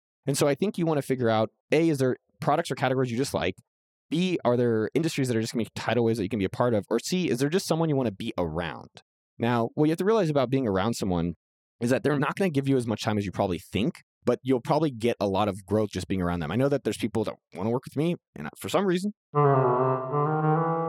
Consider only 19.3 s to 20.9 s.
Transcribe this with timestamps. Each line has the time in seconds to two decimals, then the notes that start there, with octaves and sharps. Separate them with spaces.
19.35 D3
19.44 C#3
19.54 C3
19.64 B2
19.79 C3
20.11 D3
20.26 D#3
20.42 D#3
20.57 E3